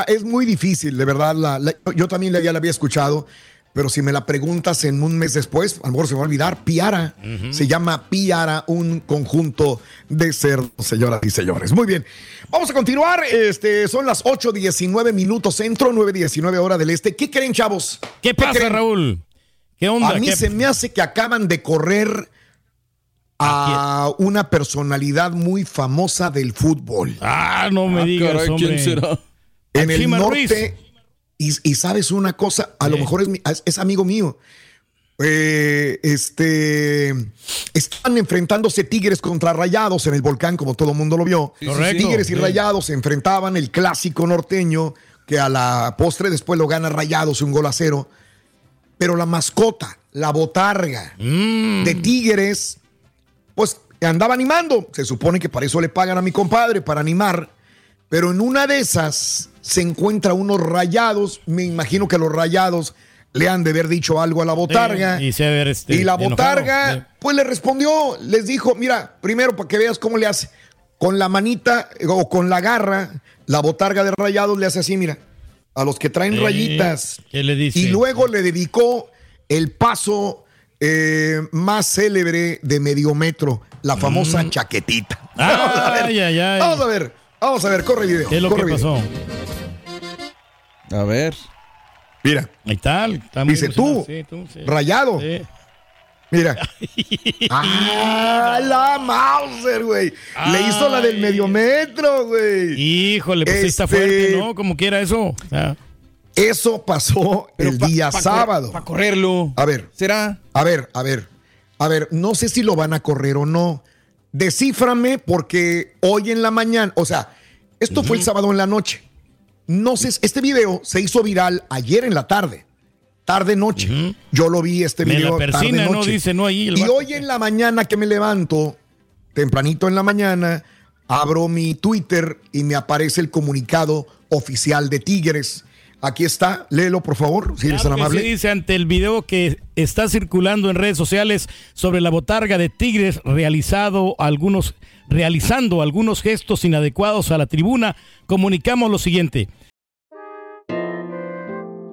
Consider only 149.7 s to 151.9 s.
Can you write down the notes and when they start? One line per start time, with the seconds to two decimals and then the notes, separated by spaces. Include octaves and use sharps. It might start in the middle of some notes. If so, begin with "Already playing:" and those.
150.12 D#4 G4 G#4
150.69 C#3 F3 B3 E4 A4 D#5
151.09 D4 B4 C5
151.47 A3 G4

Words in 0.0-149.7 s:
Es muy difícil, de verdad. la- la- yo también la- ya la había escuchado. Pero si me la preguntas en un mes después, a lo mejor se me va a olvidar. Piara. Se llama Piara, un conjunto de cerdos, señoras y señores. Muy bien. Vamos a continuar. Este, son las 8.19 minutos centro, 9.19 hora del este. ¿Qué creen, chavos? ¿Qué pasa, creen? Raúl? ¿Qué onda? A mí ¿Qué- se me hace que acaban de correr a una personalidad muy famosa del fútbol. Ah, no me Ah, digas, caray, ¿quién hombre. será? En el Chima norte. Ruiz. Y, y sabes una cosa, a lo mejor es, es- amigo mío. Eh, este están enfrentándose Tigres contra Rayados en el volcán, como todo el mundo lo vio. Correcto, Tigres y. Rayados se enfrentaban el clásico norteño, que a la postre después lo gana Rayados un gol a cero. Pero la mascota, la botarga Mm. de Tigres, pues andaba animando. Se supone que para eso le pagan a mi compadre, para animar. Pero en una de esas se encuentra unos rayados. Me imagino que los rayados le han de haber dicho algo a la botarga. Sí, y se este, y la botarga, pues le respondió, les dijo, mira, primero para que veas cómo le hace. Con la manita eh, o con la garra, la botarga de rayados le hace así, mira. A los que traen Eh, rayitas. ¿Qué le dice? Y luego le dedicó el paso eh, más célebre de medio metro, la famosa chaquetita. Vamos a ver, Mm. Ay, ay, ay. Vamos a ver, vamos a ver, corre el video. ¿Qué es lo corre que video. A ver. Mira. Ahí está. está muy Dice tú. Sí, tú, sí. rayado. Sí. Mira. ¡Ah, la Mauser, güey! Le hizo la del medio metro, güey. Híjole, pues sí está Este- fuerte, ¿no? Como quiera eso. Ah. Eso pasó el pa- día pa- sábado. Para correrlo. A ver. ¿Será? A ver, a ver. A ver, no sé si lo van a correr o no. Descíframe porque hoy en la mañana, o sea, esto fue el sábado en la noche. No sé, este video se hizo viral ayer en la tarde. Tarde noche. Yo lo vi este Me video la persina, tarde ¿no? Dice, no, ahí el y hoy en la mañana que me levanto, tempranito en la mañana, abro mi Twitter y me aparece el comunicado oficial de Tigres. Aquí está, léelo por favor, si eres tan Claro amable. sí, dice ante el video que está circulando en redes sociales sobre la botarga de Tigres realizado algunos realizando algunos gestos inadecuados a la tribuna, comunicamos lo siguiente: